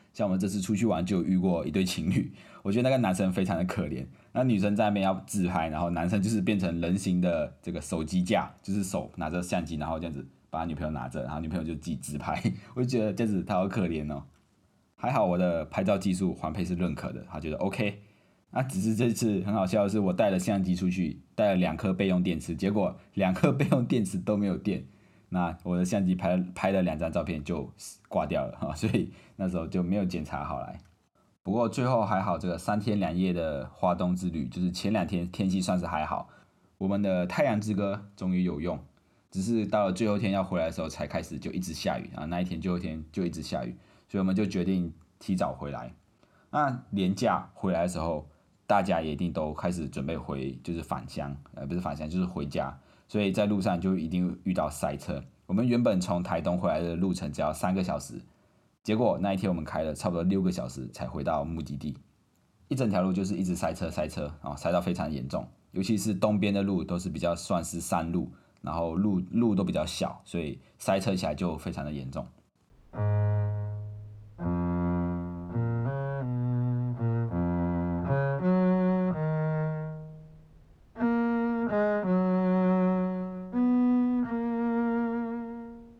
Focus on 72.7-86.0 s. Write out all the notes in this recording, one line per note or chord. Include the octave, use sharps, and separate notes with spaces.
G#2
F2
A#2
C#3
B2
A#2
F2
C#3
F#3
D#3
A#3
G#3
F#3
B3
A#3